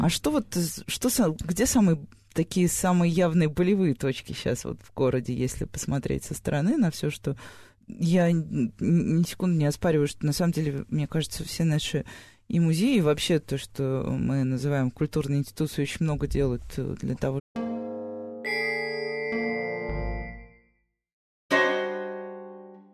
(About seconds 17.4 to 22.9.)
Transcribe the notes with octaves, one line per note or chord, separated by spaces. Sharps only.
G#2 A#3
D3 G#4 B6 C7 D7
A#2 F3 A#3
G#1
G3 D4 F#4 C5 C#5 D#5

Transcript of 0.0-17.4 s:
А что вот, что, где самые такие самые явные болевые точки сейчас вот в городе, если посмотреть со стороны на все, что я ни секунды не оспариваю, что на самом деле, мне кажется, все наши и музеи, и вообще то, что мы называем культурной институцией, очень много делают для того,